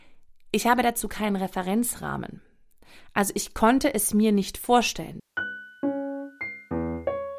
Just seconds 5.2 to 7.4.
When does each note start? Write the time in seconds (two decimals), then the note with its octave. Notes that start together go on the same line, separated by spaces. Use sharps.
5.37 F#6
5.83 C#4
6.41 C7
6.71 E2
7.07 C#5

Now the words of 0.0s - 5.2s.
ich habe dazu keinen Referenzrahmen. Also ich konnte es mir nicht vorstellen.